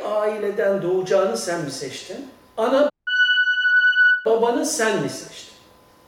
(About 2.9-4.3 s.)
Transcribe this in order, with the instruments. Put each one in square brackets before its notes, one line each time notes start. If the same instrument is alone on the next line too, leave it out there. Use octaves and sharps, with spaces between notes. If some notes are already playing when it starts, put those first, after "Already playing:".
[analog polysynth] F#6